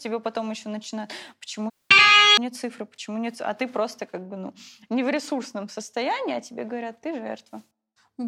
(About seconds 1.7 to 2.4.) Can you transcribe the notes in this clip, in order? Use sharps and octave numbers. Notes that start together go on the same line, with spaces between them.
G4
G#4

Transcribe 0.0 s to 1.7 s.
тебе потом еще начинают, почему